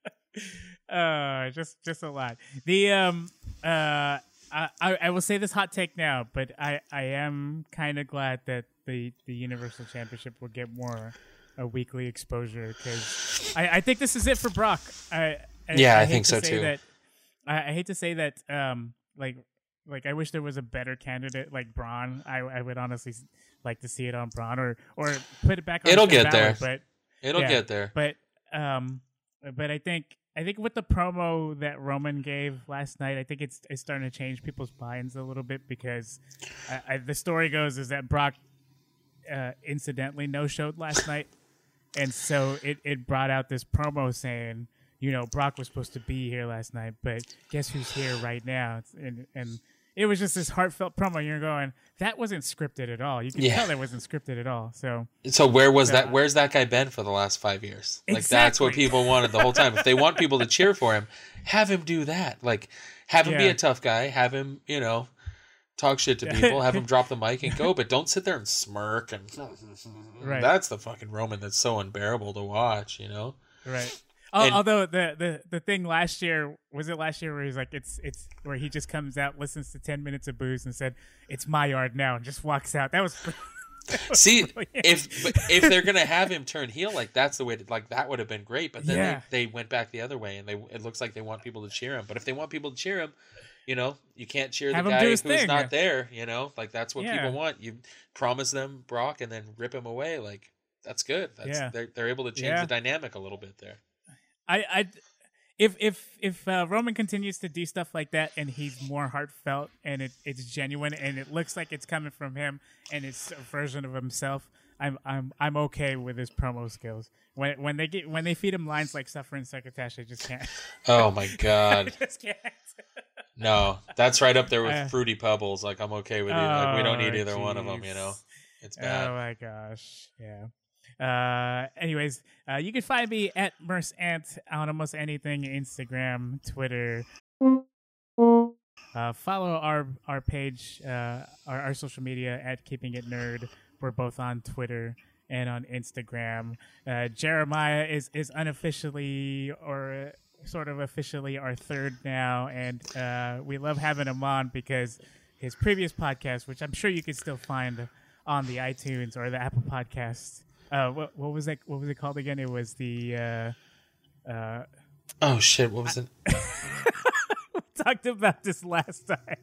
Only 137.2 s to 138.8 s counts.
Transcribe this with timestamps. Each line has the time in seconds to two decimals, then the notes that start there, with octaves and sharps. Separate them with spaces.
137.41 C4
138.18 A#3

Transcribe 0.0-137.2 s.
uh just just a lot the um uh I, I I will say this hot take now, but I, I am kind of glad that the, the Universal Championship will get more a weekly exposure because I, I think this is it for Brock. I, I Yeah, I hate think to so say too. That, I, I hate to say that um like like I wish there was a better candidate like Braun. I I would honestly like to see it on Braun or or put it back on It'll get Balor, there. but It'll Yeah, get there. but um, but I think I think with the promo that Roman gave last night, I think it's it's starting to change people's minds a little bit because I, I, the story goes is that Brock uh, incidentally no showed last night, and so it it brought out this promo saying. You know, Brock was supposed to be here last night, but guess who's here right now? And and it was just this heartfelt promo. You're going, that wasn't scripted at all. You can Yeah. tell that wasn't scripted at all. So So where was Yeah. that? Where's that guy been for the last five years? Like that's what people wanted the whole time. If they want people to cheer for him, have him do that. Like have him be a tough guy. Have him, you know, talk shit to people. have him drop the mic and go. But don't sit there and smirk and. Right. That's the fucking Roman that's so unbearable to watch. You know. Right. And- Although the, the the thing last year was it last year where he's like it's it's where he just comes out listens to ten minutes of boos and said it's my yard now and just walks out. That was See, brilliant. if if they're gonna have him turn heel, like that's the way. To, like that would have been great. But then Yeah. they, they went back the other way, and they it looks like they want people to cheer him. But if they want people to cheer him, you know, you can't cheer Have the guy who's thing. not there. You know, like that's what Yeah. people want. You promise them Brock, and then rip him away. Like that's good. That's Yeah. they're they're able to change Yeah. the dynamic a little bit there. I I if if if uh, Roman continues to do stuff like that and he's more heartfelt and it, it's genuine and it looks like it's coming from him and it's a version of himself, I'm I'm I'm okay with his promo skills. When when they get when they feed him lines like suffering succotash, I just can't. Oh my I god, just can't. No, that's right up there with Uh, fruity pebbles. Like I'm okay with you. Like we don't need Oh, either one of them. You know, it's bad. Oh my gosh. Yeah. Uh, anyways, uh, you can find me at Merce Ant on almost anything Instagram, Twitter.